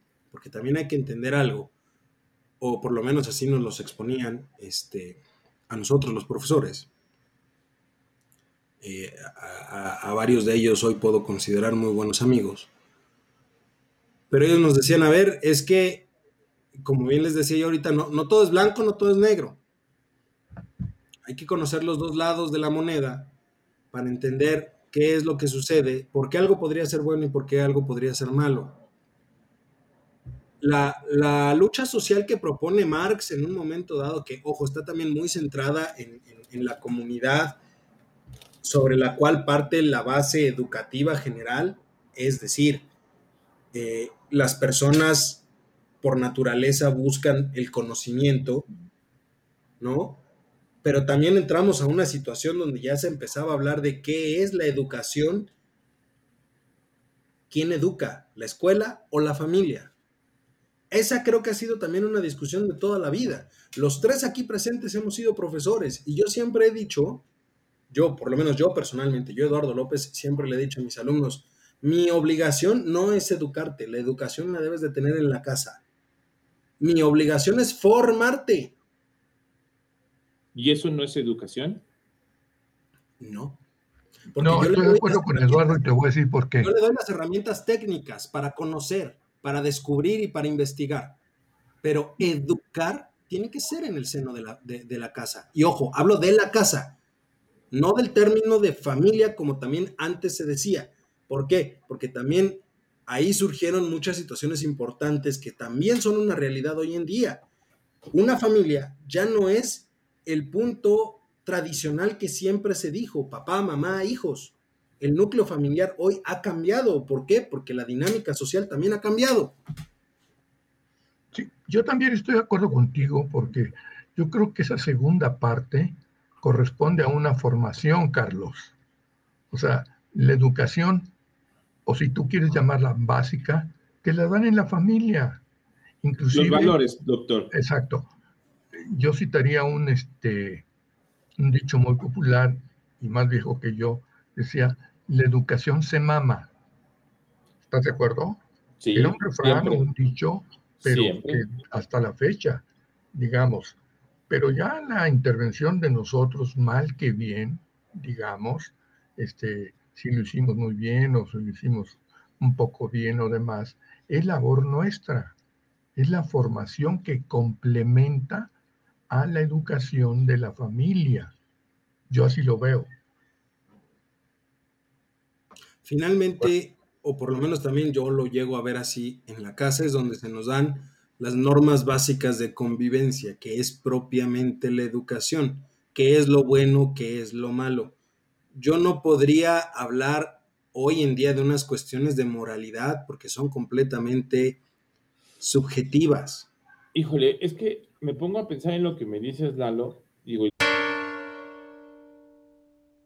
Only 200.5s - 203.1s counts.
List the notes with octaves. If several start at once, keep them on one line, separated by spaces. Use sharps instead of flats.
D4 A#4 C5 C#5 E5